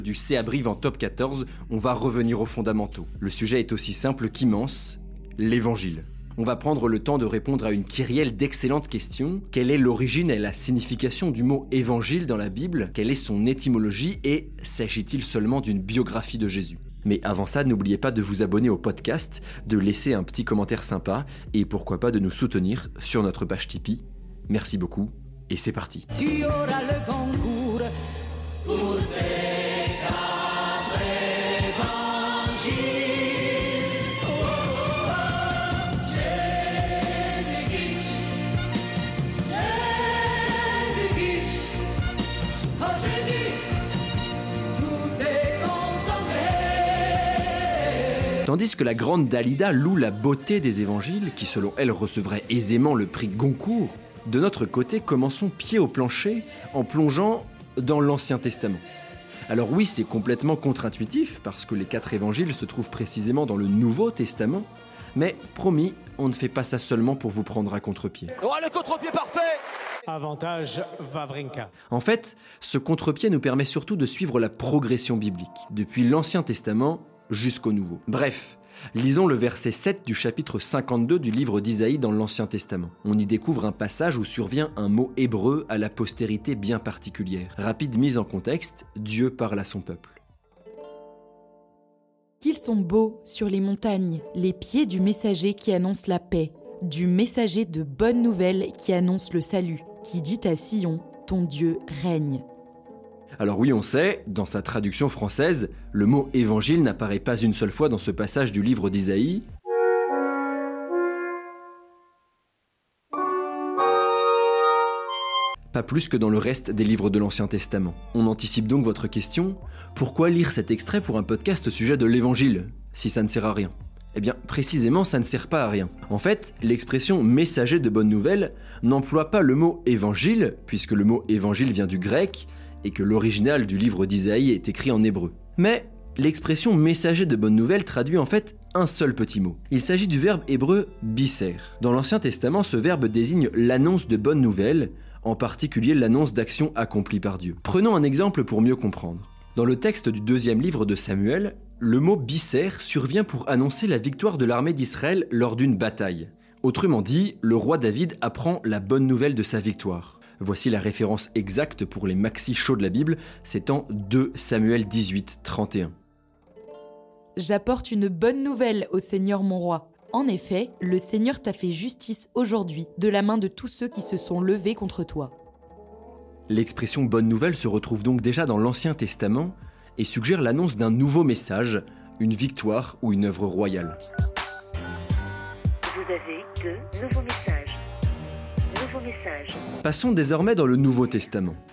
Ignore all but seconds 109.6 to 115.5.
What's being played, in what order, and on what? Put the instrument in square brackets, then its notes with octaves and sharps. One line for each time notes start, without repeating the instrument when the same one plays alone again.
[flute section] F#4 A#4 G#5
C#4 B4 D5
F4 C#5
[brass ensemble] D4 [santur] F#4 D6
[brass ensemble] A#4 [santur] C#5 G5 A#5 [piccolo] D#6
[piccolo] C6